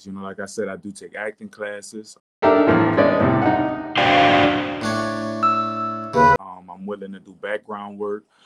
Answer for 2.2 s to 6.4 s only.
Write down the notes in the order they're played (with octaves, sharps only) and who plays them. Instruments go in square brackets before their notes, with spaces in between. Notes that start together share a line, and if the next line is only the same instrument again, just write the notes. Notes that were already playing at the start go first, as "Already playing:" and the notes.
[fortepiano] D4 D#4 G4 A4 A#4 E5
E2 A2 E3 F3
G#3 C#4 B4 D5 D#5
A2 C3 G3
D#4 F#5
[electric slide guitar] D4 F#4 C5 D5 F5 G5
[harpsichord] A2 D4 C#5
[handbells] E6
[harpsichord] D#2 C#3 [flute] B4